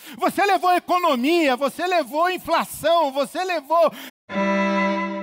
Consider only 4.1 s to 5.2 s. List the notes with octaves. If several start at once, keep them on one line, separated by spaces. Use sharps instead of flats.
G3 E4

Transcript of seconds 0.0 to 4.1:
Você levou economia, você levou inflação, você levou